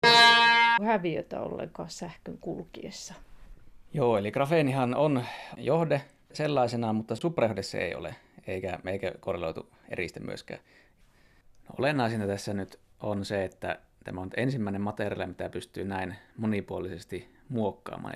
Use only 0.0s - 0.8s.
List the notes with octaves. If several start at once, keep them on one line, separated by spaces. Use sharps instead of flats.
A#3